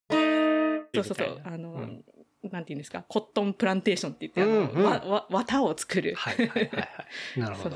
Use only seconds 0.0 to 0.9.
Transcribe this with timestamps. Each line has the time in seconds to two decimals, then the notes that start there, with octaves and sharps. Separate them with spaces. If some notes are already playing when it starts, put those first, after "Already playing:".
0.10 A3 D#4